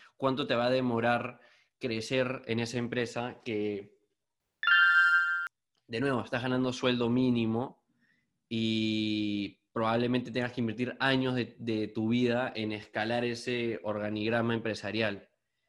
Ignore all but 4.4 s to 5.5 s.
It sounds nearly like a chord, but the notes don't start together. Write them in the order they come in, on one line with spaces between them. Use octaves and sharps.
A6 F6 G6